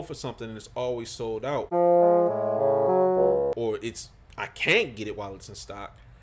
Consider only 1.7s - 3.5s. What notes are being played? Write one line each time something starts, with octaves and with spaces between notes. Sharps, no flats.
F3
G#3
A2
C#3
F#3
C#2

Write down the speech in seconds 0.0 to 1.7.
for something and it's always sold out,